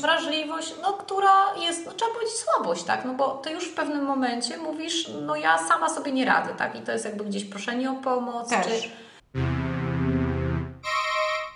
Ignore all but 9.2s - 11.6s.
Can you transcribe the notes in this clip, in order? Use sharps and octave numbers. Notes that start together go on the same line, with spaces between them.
E2 C3
D#5 C6 C#6 E6 A#6 D7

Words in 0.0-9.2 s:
Wrażliwość, no która jest, no trzeba powiedzieć słabość, tak, no bo ty już w pewnym momencie mówisz, no ja sama sobie nie radzę, tak, i to jest jakby gdzieś proszenie o pomoc, Też. czy